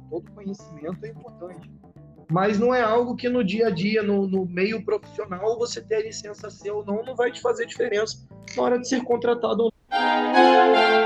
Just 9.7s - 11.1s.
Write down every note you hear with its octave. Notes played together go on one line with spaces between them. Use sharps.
B3 D#4 G#4 F5 G5
C4 F4 A4 F#5 G#5
A3 F5 G5